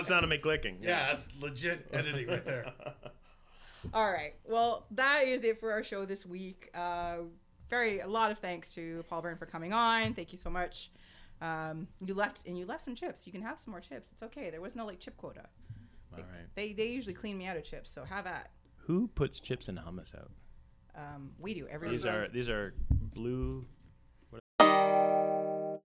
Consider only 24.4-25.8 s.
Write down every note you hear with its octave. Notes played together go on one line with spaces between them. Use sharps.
D#3 G3 D#5